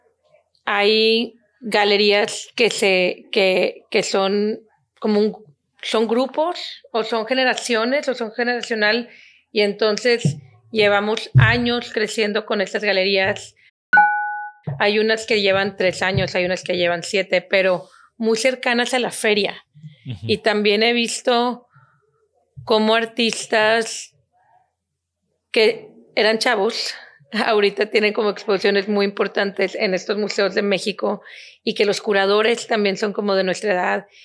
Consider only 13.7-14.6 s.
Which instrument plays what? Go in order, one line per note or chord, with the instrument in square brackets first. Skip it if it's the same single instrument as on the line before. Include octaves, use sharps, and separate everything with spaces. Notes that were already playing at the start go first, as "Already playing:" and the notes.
[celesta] G#5 F#6